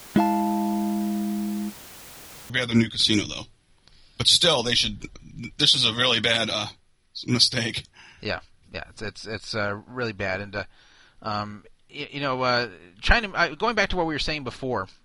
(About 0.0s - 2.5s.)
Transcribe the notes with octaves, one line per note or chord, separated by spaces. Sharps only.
G#3 E4 F5 A5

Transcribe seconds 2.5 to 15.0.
rather new casino though, but still, they should. This is a really bad uh, mistake. Yeah, yeah, it's it's it's uh, really bad, and uh, um, you, you know, uh, China. Uh, going back to what we were saying before,